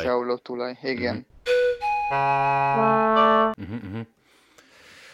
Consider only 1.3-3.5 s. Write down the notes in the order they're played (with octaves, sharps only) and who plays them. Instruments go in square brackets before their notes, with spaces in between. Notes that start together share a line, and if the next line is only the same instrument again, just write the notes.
[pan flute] B4
G#5
[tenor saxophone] C#3
[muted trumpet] A3
[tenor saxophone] D5